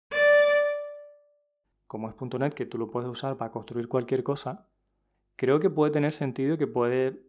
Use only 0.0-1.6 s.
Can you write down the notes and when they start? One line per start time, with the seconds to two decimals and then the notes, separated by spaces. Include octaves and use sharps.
0.12 D5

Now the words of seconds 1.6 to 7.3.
como es .NET, que tú lo puedes usar para construir cualquier cosa, creo que puede tener sentido que puede